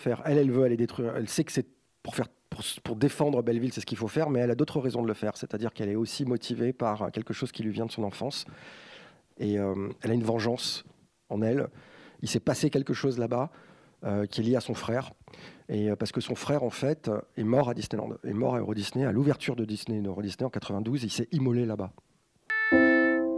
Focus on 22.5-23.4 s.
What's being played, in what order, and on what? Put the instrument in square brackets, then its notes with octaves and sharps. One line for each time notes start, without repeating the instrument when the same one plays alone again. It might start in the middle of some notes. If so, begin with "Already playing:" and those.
Already playing: [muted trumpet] A4
[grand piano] C4 E4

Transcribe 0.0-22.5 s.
faire. Elle, elle veut aller détruire. Elle sait que c'est pour faire, pour, défendre Belleville, c'est ce qu'il faut faire, mais elle a d'autres raisons de le faire. C'est-à-dire qu'elle est aussi motivée par quelque chose qui lui vient de son enfance. Et euh, elle a une vengeance en elle. Il s'est passé quelque chose là-bas euh, qui est lié à son frère. Et euh, parce que son frère, en fait, est mort à Disneyland, est mort à Euro Disney, à l'ouverture de Disney, d'Euro Disney en 92. Il s'est immolé là-bas.